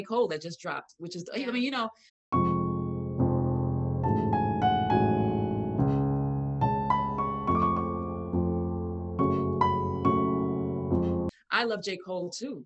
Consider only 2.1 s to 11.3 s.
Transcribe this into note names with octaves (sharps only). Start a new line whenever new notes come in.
F1 F2 F3 G#3 C#6
F1 F2 F3 G#3
A1 G#2 F#3 A3 A5
G#5
F#5
A1 G#2 F#3 A3 G#5
C#2 C#3 G#3
C#2 C#3 G#3 A5
B5
C#6
F2 F3 A3 C#6
D6
C#6
C#6
F2 F3 A3
F#1 F#2 C#3 F#3 A3 C#6
B5
F#1 F#2 C#3 F#3 A3 C#6
F2 F3 G#3